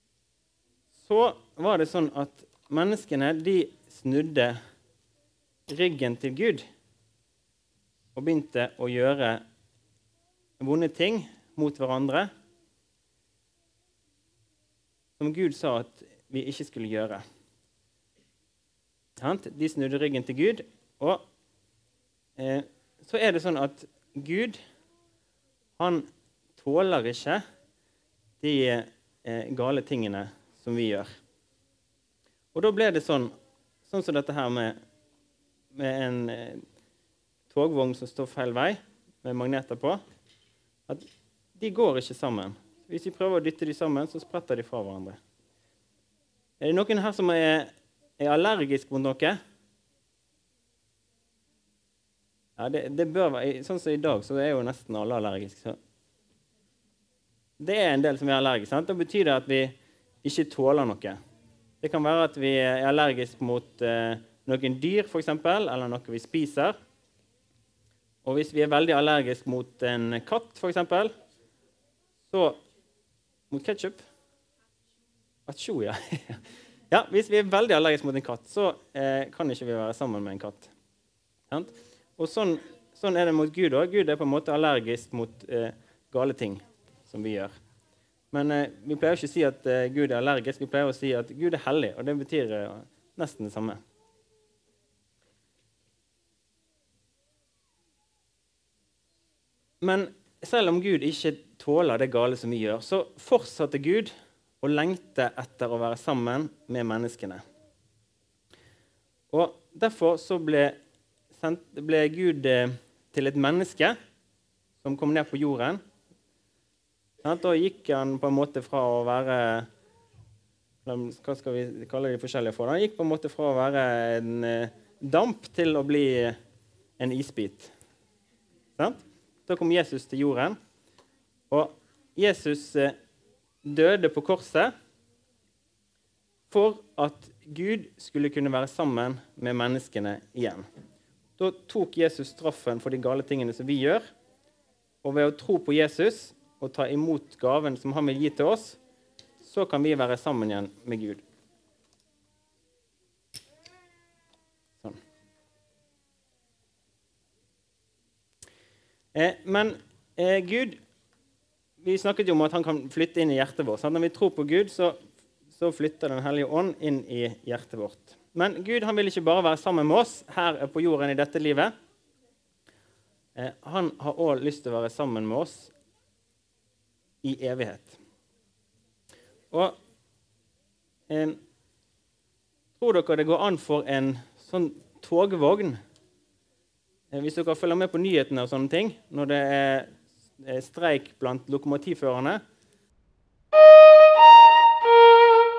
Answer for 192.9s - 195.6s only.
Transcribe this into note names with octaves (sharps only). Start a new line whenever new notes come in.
D#5
A#5
A#4